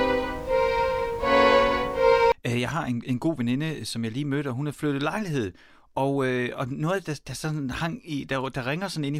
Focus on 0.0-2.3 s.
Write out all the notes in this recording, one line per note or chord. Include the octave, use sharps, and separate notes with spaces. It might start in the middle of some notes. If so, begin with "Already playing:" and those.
Already playing: C4 D#4 G4 B4
A#4 C5
A#3 C#4 F#4 A4 B4 C#5
A#4 C5